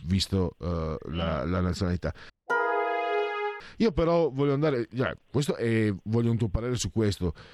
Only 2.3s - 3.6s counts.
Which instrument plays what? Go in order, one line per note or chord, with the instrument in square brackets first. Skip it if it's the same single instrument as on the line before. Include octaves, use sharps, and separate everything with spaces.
[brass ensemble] E4 B4 F5 [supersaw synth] G#4 [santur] A#4 B5